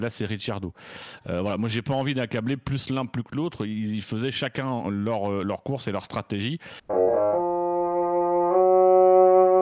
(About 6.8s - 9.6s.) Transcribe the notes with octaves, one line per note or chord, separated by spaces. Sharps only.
G#2
F#2
A#2
G#2
F3
F#3